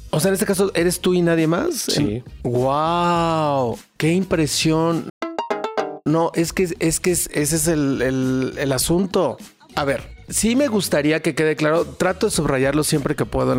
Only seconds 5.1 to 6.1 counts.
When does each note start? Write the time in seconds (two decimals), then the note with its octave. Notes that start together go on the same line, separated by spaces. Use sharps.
5.22 E4
5.39 A#5
5.50 D#3 G#3 C#4
5.64 A4
5.78 D3 D#3 G3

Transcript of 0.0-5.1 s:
O sea, en este caso, ¿eres tú y nadie más? Sí. ¡Wow! ¡Qué impresión!